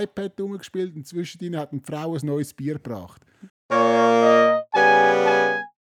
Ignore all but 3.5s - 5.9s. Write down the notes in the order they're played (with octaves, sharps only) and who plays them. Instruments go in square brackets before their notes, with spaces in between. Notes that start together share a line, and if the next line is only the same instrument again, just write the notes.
[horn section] A#2 A#3 C#5
D#5
C#3 G3 B3 G#5
G#5